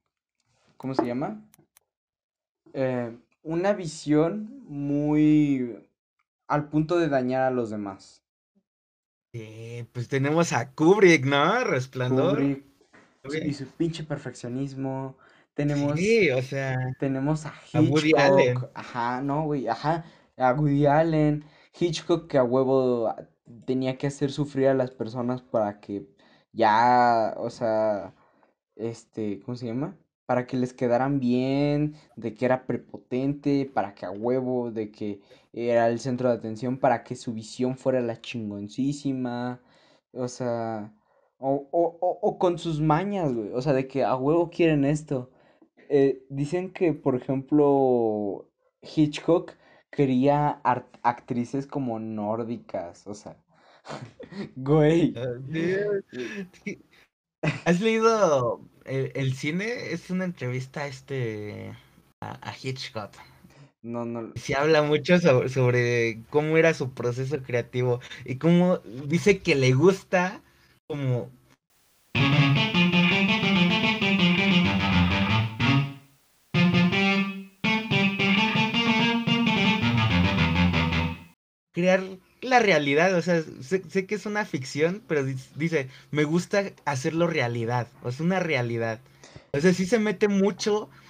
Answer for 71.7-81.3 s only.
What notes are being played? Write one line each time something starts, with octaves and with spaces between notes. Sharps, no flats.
A#2
C#3
D3
C#3
A3
F3
F3
G3
A3
G3
F3
A3
A3
G3
F3
G3
F3
G2
G2
F2
G2
A2
A#2
C#3
F3
F3
G3
A3
G3
G3
A3
A3
A#3
A3
A#3
A#3
A3
G3
A3
A#2
A2
F2
G2
E2
F2
E2
E2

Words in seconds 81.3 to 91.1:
crear la realidad, o sea, sé, sé que es una ficción, pero di- dice, me gusta hacerlo realidad, o sea, una realidad. O sea, sí se mete mucho